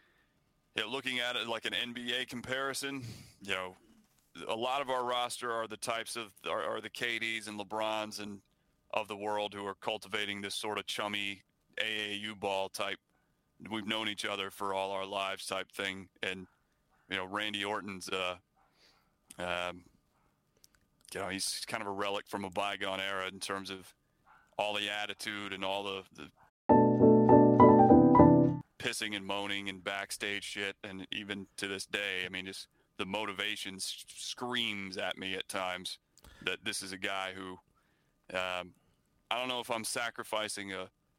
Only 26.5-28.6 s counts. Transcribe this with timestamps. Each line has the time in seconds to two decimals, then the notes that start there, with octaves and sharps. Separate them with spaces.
26.69 B2 A3 D4 A5
27.00 B2 A3 D4
27.29 B2 A3 D4 A5
27.59 B2 A3 D4 B5
27.69 A5
27.79 G5
27.89 C3 E3 B3 D4 G5
28.15 B5
28.19 C3 E3 B3 D4 A5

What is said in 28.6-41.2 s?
pissing and moaning and backstage shit, and even to this day, I mean, just the motivation screams at me at times that this is a guy who um, I don't know if I'm sacrificing a,